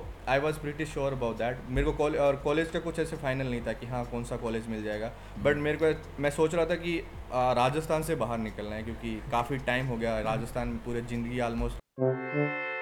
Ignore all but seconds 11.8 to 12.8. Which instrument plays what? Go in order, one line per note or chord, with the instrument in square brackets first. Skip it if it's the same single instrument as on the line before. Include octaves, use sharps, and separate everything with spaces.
[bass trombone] C3 [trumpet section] F#4 A4 C5
[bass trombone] D3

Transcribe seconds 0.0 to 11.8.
I was pretty sure about that मेरे को कॉलेज और कॉलेज का कुछ ऐसे फाइनल नहीं था कि हाँ कौन सा कॉलेज मिल जाएगा। बट मेरे को, मैं सोच रहा था कि राजस्थान से बाहर निकलना है, क्योंकि काफ़ी टाइम हो गया राजस्थान में पूरे ज़िंदगी ऑलमोस्ट